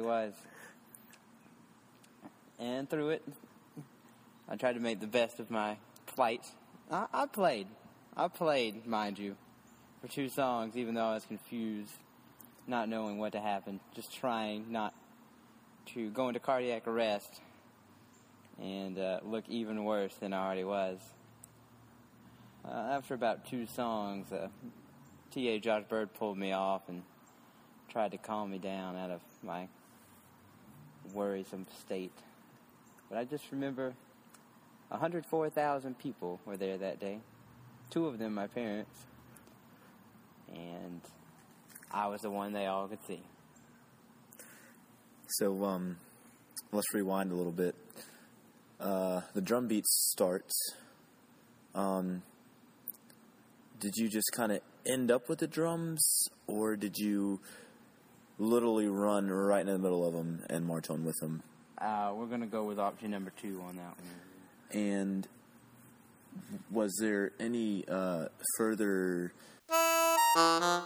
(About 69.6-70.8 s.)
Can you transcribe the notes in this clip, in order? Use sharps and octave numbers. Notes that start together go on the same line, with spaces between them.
E4
A#5
E3
F3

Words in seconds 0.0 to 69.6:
was. And through it, I tried to make the best of my plight. I, I played. I played, mind you, for two songs, even though I was confused, not knowing what to happen, just trying not to go into cardiac arrest and uh, look even worse than I already was. Uh, after about two songs, uh, TA Josh Bird pulled me off and tried to calm me down out of my worrisome state. But I just remember 104,000 people were there that day. Two of them my parents. And I was the one they all could see. So, um, let's rewind a little bit. Uh, the drum beat starts. Um, did you just kind of end up with the drums, or did you literally run right in the middle of them and march on with them? Uh, we're going to go with option number two on that one. And was there any uh, further